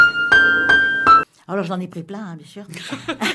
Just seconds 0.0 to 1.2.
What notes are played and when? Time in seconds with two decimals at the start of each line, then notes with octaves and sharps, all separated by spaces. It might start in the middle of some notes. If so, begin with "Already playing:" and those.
Already playing: F6
0.32 G6
0.69 G6
1.07 E6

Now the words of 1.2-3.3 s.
Alors j'en ai pris plein, hein, bien sûr.